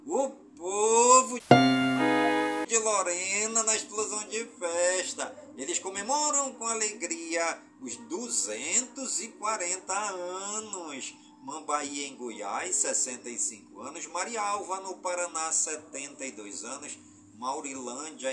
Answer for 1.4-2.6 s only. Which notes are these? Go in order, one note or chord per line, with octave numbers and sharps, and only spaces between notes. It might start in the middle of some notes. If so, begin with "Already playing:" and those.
C3 F5
D#4 G#4 B4